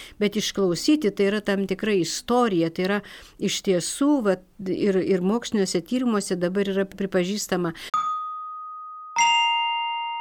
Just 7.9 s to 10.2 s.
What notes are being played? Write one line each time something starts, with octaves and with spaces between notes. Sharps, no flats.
D#6
A#5 C7 F7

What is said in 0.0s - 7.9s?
bet išklausyti tai yra tam tikra istorija, tai yra iš tiesų va, ir, ir moksliniuose tyrimuose dabar yra pripažįstama